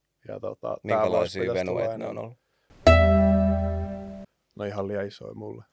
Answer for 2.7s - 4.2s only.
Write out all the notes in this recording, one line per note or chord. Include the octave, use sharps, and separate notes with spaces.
E2 G3 E5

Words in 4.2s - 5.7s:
No ihan liian isoja mulle.